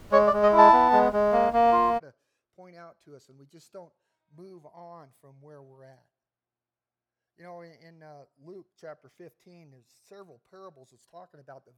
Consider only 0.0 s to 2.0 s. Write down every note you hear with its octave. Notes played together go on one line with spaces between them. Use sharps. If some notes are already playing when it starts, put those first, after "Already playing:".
G#3 C#5
D5
G#3
D#5
E4
A5
B3
G#3
G#3
A#3
A#3
F4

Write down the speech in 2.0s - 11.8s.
to point out to us, and we just don't move on from where we're at. You know, in, in uh, Luke chapter 15, there's several parables that's talking about the